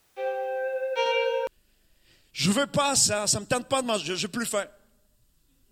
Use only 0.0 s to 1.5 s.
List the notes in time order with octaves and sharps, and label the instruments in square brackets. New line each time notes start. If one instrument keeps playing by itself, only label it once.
[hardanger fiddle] G4 [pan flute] C5
[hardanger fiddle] A#4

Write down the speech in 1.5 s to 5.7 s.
Je veux pas ça, ça me tente pas de manger, je n'ai plus faim.